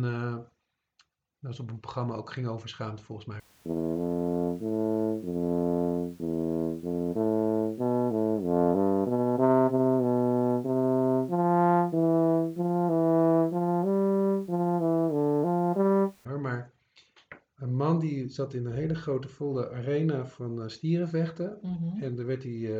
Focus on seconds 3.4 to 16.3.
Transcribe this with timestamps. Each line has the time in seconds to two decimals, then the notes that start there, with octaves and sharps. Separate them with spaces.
3.65 E2
3.97 F2
4.61 A2
5.24 F2
6.20 E2
6.84 F2
7.16 A2
7.79 B2
8.11 A2
8.43 F2
8.75 G2
9.07 B2
9.38 C3
9.70 C3
10.02 B2
10.66 C3
11.30 F3
11.93 E3
12.57 F3
12.89 E3
13.52 F3
13.84 G3
14.49 F3
14.80 E3
15.12 D3
15.44 F3
15.76 G3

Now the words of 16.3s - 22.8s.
hoor, maar een man die zat in een hele grote volle arena van eh, stierenvechten Mhm. en dan werd hij